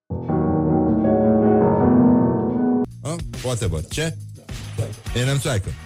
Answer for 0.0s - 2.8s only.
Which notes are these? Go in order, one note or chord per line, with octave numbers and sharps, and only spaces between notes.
E1
D#2 D#3 F#3
E1
D#2 D#3 F#3
A2
G#3 D#4 F#4 C#5
A2
G#3 D#4 F#4 C#5
F#1
E2 B2 A3
F#1
E2 B2 A3
B2
G#3 B3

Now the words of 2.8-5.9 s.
Uh? Whatever. Ce? E nemțoaică.